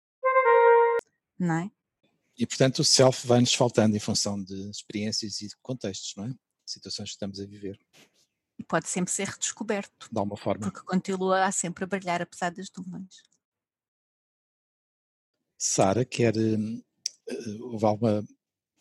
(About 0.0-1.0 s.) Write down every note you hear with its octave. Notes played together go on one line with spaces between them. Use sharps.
C5
C5
A#4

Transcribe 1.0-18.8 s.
não é? E portanto o self vai-nos faltando em função de experiências e de contextos, não é? Situações que estamos a viver e pode sempre ser redescoberto. De alguma forma. Porque continua a sempre a brilhar apesar das nuvens. Sara, quer, uh, houve alguma,